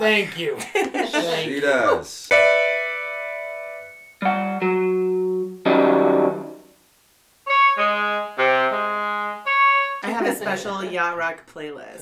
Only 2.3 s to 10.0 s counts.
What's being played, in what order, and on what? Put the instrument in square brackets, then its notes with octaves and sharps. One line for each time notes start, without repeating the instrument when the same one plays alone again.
[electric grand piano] B4 D5 E5 [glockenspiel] C#7
[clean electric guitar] G3 F#5
F#3
D#3 F#3 G3 C#4 D#4
[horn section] C#5
G#3
C3
G#3
C#5